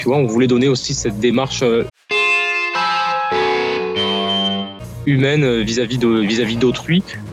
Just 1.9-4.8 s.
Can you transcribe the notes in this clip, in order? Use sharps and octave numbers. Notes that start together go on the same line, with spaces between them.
F4 G#4 E7
C5 G#5 A5 B5 E6 G6
F#2 B3 F#4 A4
G2 G7